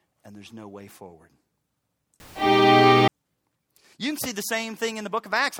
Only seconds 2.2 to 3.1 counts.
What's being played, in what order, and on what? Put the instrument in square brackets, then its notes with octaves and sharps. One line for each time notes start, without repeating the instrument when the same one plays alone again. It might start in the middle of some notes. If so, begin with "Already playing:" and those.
[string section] B2 G#3 D#4 G4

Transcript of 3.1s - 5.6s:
You can see the same thing in the book of Acts.